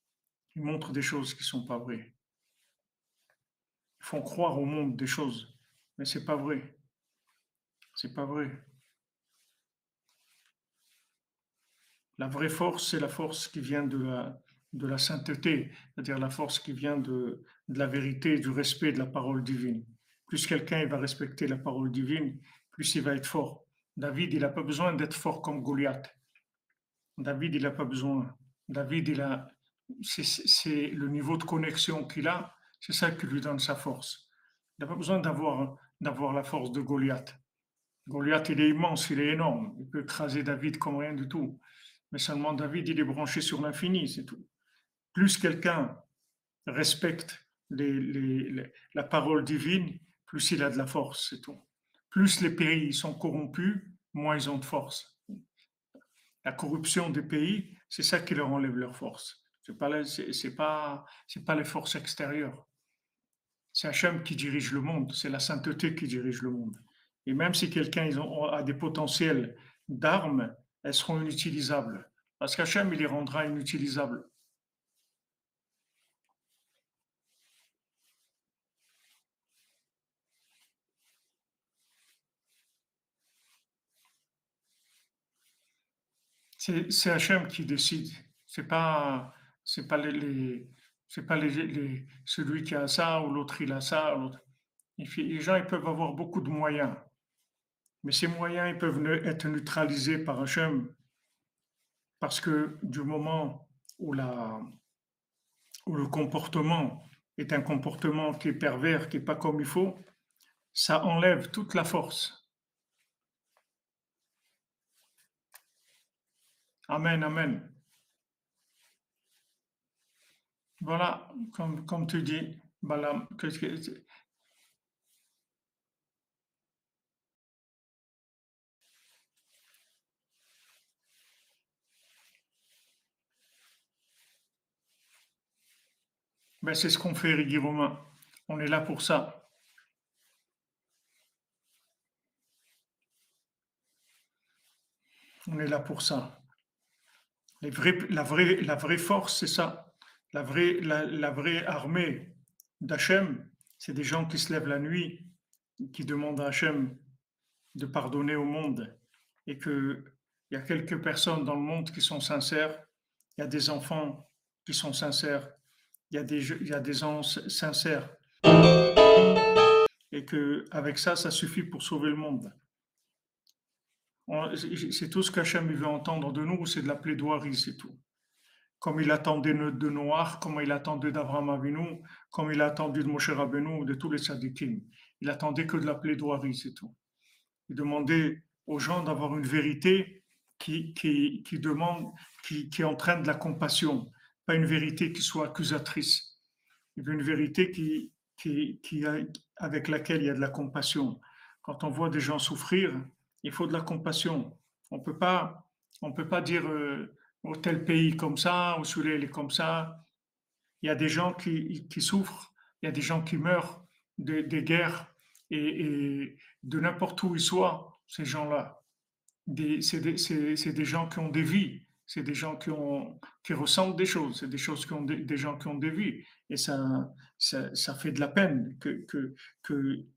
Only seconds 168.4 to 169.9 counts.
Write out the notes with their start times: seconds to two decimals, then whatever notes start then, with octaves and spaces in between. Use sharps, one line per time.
168.44 D2 A2 E3 D#4 G4 C#5
168.63 F#4 C5 F#5 C#6 D6
168.97 C#4 D#4 E4 G#4 A4
169.17 F#3
169.36 A4
169.56 A4 D#5 G5 G#5